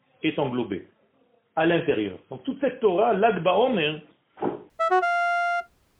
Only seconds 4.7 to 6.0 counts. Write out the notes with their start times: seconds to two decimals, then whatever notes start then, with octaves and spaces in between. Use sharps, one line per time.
4.80 E5
4.91 F#4
5.02 F5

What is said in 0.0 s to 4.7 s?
est englobé à l'intérieur. Donc toute cette Torah, l'Agba Omer,